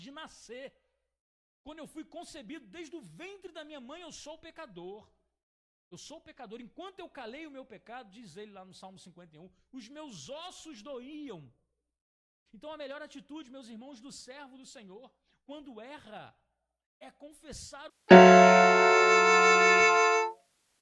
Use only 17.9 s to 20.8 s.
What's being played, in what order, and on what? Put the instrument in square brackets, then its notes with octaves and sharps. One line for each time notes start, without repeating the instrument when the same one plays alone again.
[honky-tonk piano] F#3 [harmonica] F4 A4 [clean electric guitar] C#5 E5 F5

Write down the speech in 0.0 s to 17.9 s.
de nascer. Quando eu fui concebido, desde o ventre da minha mãe, eu sou pecador. Eu sou pecador. Enquanto eu calei o meu pecado, diz ele lá no Salmo 51, os meus ossos doíam. Então a melhor atitude, meus irmãos, do servo do Senhor, quando erra, é confessar